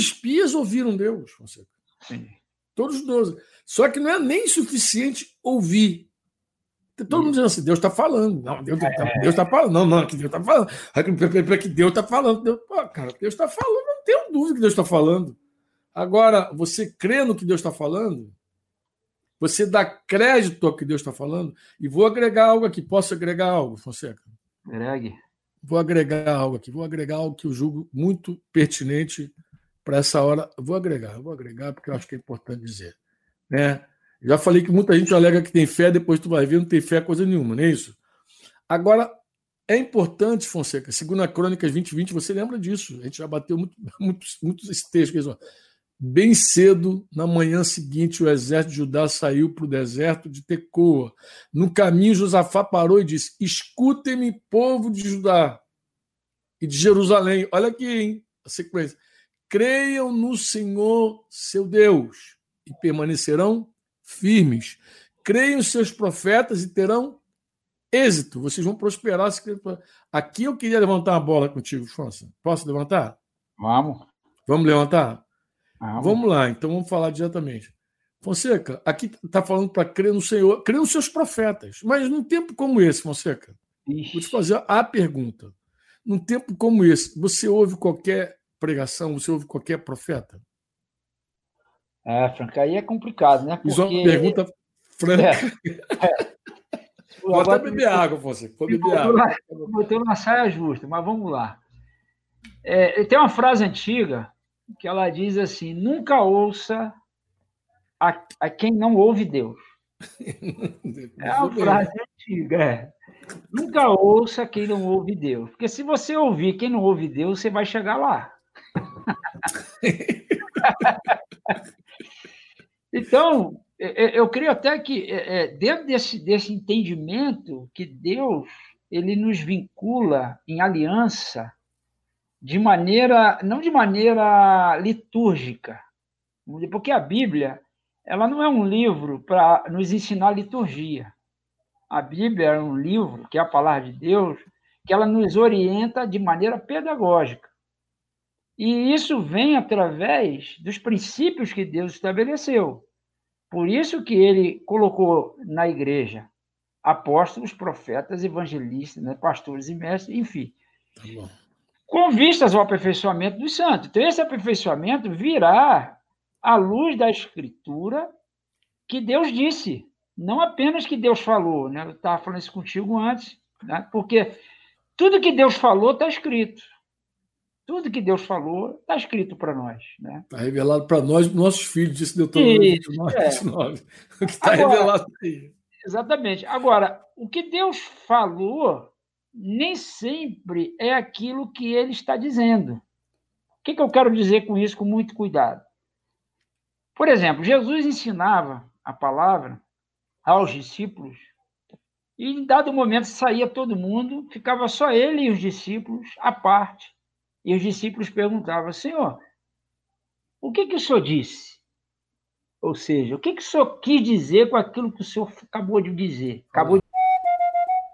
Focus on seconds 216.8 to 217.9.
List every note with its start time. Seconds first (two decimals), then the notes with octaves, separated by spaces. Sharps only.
216.95 F#5
217.25 F5
217.39 F5
217.54 F5
217.68 F#5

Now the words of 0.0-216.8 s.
espias ouviram Deus, Fonseca. Sim. Todos os doze. Só que não é nem suficiente ouvir. Todo mundo dizendo assim, Deus está falando. Não, Deus está é. Tá falando. Não, não, que Deus está falando. Que Deus está falando. Deus, pô, cara, Deus está falando. Não tenho dúvida que Deus está falando. Agora, você crê no que Deus está falando? Você dá crédito ao que Deus está falando? E vou agregar algo aqui. Posso agregar algo, Fonseca? Agregue vou agregar algo aqui, vou agregar algo que eu julgo muito pertinente para essa hora. Vou agregar, vou agregar, porque eu acho que é importante dizer. Né? Já falei que muita gente alega que tem fé, depois tu vai ver, não tem fé coisa nenhuma, não é isso? Agora, É importante, Fonseca, segundo a Crônicas 2020, você lembra disso. A gente já bateu muito, muito, muito esse. Bem cedo, na manhã seguinte, o exército de Judá saiu para o deserto de Tecoa. No caminho, Josafá parou e disse: Escutem-me, povo de Judá e de Jerusalém. Olha aqui, hein? A sequência. Creiam no Senhor, seu Deus, e permanecerão firmes. Creiam os seus profetas e terão êxito, vocês vão prosperar. Aqui eu queria levantar uma bola contigo, Fonsa. Posso levantar? Vamos. Vamos levantar? Vamos. vamos lá, então vamos falar diretamente. Fonseca, aqui está falando para crer no Senhor, crer nos seus profetas. Mas num tempo como esse, Fonseca, Ixi. vou te fazer a pergunta. Num tempo como esse, você ouve qualquer pregação, você ouve qualquer profeta? É, Franca, aí é complicado, né? Porque... Isso é uma pergunta franca. É, é. Vou até beber água, você. Vou beber água. Botei uma saia justa, mas vamos lá. É, tem uma frase antiga que ela diz assim: nunca ouça a, a quem não ouve Deus. é uma frase antiga. É. Nunca ouça quem não ouve Deus. Porque se você ouvir quem não ouve Deus, você vai chegar lá. então, é, é, eu creio até que é, dentro desse, desse entendimento que Deus ele nos vincula em aliança de maneira não de maneira litúrgica, porque a Bíblia ela não é um livro para nos ensinar liturgia. A Bíblia é um livro que é a palavra de Deus que ela nos orienta de maneira pedagógica. E isso vem através dos princípios que Deus estabeleceu. Por isso que ele colocou na igreja apóstolos, profetas, evangelistas, né, pastores e mestres, enfim. Tá com vistas ao aperfeiçoamento dos santos. Então, esse aperfeiçoamento virá à luz da Escritura que Deus disse, não apenas que Deus falou. Né? Eu estava falando isso contigo antes, né? porque tudo que Deus falou está escrito. Tudo que Deus falou está escrito para nós. Está né? Tá revelado para nós, nossos filhos, disse Deuteronômio 29, é. 29. O que está revelado aí. Exatamente. Agora, o que Deus falou nem sempre é aquilo que ele está dizendo. O que, que eu quero dizer com isso, com muito cuidado? Por exemplo, Jesus ensinava a palavra aos discípulos e, em dado momento, saía todo mundo, ficava só ele e os discípulos à parte. E os discípulos perguntavam: Senhor, o que, que o senhor disse? Ou seja, o que, que o senhor quis dizer com aquilo que o senhor acabou de dizer, acabou